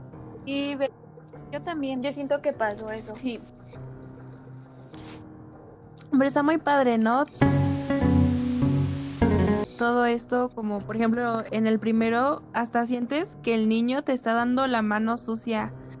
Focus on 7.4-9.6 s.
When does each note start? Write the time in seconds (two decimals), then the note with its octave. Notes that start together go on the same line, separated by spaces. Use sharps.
7.41 F#2 C#3 C#4
7.90 C#4
8.01 F2 C#3 B3
8.62 F#2 C#3
9.21 F2 C#3 A#3
9.31 G#3
9.39 F#3
9.48 G#3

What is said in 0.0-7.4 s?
y yo también, Yo siento que pasó eso. Sí. Pero está muy padre, ¿no?